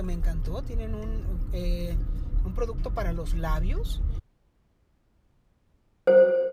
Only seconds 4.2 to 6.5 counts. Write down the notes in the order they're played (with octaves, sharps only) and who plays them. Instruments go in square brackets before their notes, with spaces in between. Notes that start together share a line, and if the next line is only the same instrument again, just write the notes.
[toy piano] C5